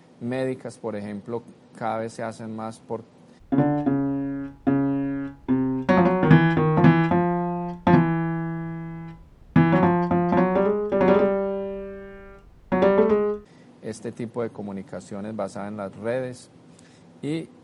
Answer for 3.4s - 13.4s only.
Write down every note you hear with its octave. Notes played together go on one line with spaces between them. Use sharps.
C#3
D3
C#3
C#3
C3
F#3
F3
F#3
D#3
E3
D#3
F3
E3
F3
F3
E3
E3
F#3
F3
F3
F3
F#3
G3
G#3
G3
F#3
G3
G#3
G3
F#3
G3
A3
G#3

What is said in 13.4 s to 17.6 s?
este tipo de comunicaciones basadas en las redes y